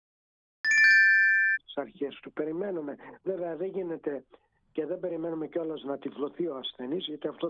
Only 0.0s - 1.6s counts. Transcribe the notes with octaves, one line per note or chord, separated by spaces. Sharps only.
A6
D7
A6
G6
A6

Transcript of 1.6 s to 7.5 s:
στις αρχές του. Περιμένουμε. Βέβαια δεν γίνεται και δεν περιμένουμε κιόλας να τυφλωθεί ο ασθενής, γιατί αυτό